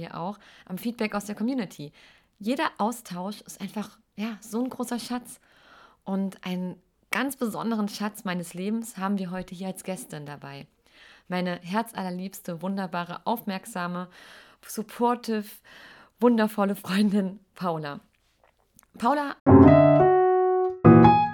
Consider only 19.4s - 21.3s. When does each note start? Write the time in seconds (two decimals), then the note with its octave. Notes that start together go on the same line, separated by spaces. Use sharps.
19.46 F#2 C3 A3 C4 C#4
19.63 D3 D#5 E5
20.00 F#4
20.84 D#1 A#2 E3 F#4 D#6
21.04 G#5